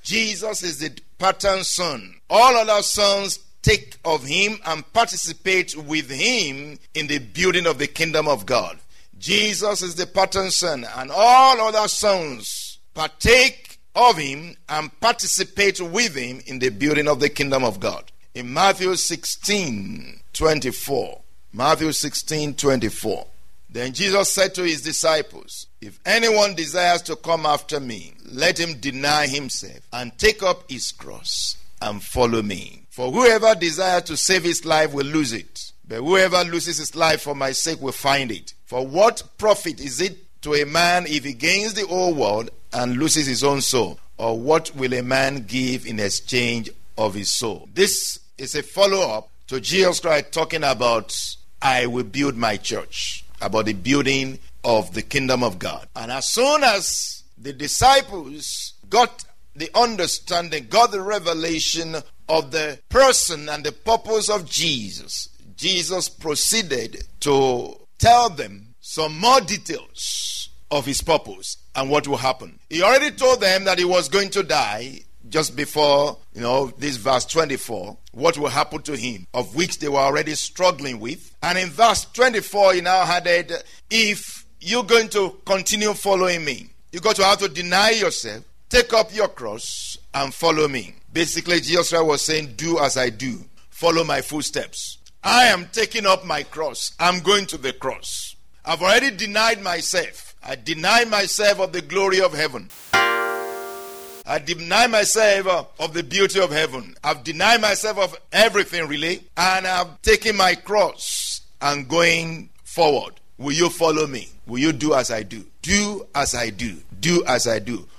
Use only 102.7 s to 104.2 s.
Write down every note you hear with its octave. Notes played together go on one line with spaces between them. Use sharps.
A#3 F4 G4 A#4 D5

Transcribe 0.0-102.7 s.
Jesus is the pattern son. All other sons take of him and participate with him in the building of the kingdom of God. Jesus is the pattern son, and all other sons partake of him and participate with him in the building of the kingdom of God. In Matthew 16 24, Matthew 16 24, then Jesus said to his disciples, If anyone desires to come after me, let him deny himself and take up his cross and follow me. For whoever desires to save his life will lose it, but whoever loses his life for my sake will find it. For what profit is it to a man if he gains the whole world and loses his own soul? Or what will a man give in exchange of his soul? This is a follow up to Jesus Christ talking about, I will build my church, about the building of the kingdom of God. And as soon as the disciples got the understanding, got the revelation of the person and the purpose of Jesus, Jesus proceeded to tell them some more details of his purpose and what will happen. He already told them that he was going to die, just before, you know, this verse 24, what will happen to him, of which they were already struggling with. And in verse 24, he now added, if you're going to continue following me, you got to have to deny yourself, take up your cross, and follow me. Basically, Jesus was saying, do as I do, follow my footsteps. I am taking up my cross. I'm going to the cross. I've already denied myself. I deny myself of the glory of heaven.